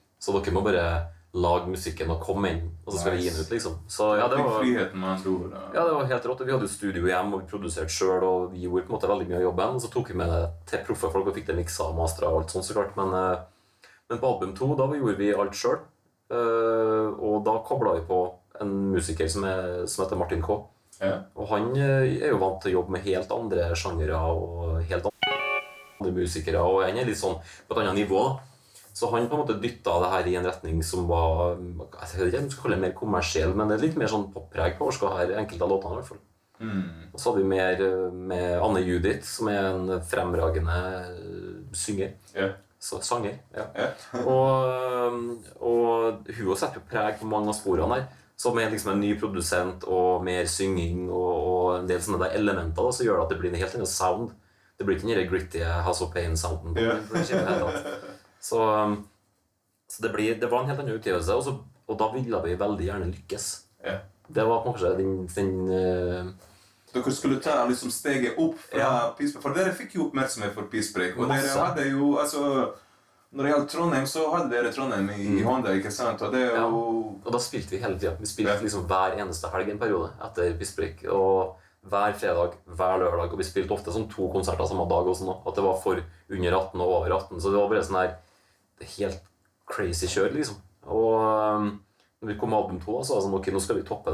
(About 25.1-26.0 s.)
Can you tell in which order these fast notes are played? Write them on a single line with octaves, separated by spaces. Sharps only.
F#5 G#4 C#5 F#4 D5